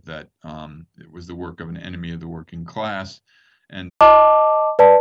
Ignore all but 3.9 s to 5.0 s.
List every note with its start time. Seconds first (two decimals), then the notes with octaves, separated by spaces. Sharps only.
4.01 D#5 A5 D6
4.79 B4 D5 A5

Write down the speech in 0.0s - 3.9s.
that um, it was the work of an enemy of the working class, and